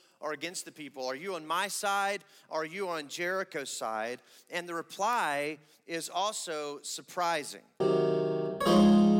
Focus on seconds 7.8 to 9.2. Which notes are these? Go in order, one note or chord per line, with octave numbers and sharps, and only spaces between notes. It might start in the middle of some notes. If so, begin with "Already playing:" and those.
Already playing: C3 D#3 F#3
C#5
F3 G#3 D#4 G#4 C5